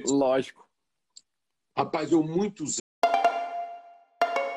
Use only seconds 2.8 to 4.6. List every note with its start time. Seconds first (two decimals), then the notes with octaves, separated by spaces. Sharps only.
3.03 F5
3.14 G5
3.24 F5
4.21 F5
4.36 C#5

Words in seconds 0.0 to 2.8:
Lógico. Rapaz, eu muitos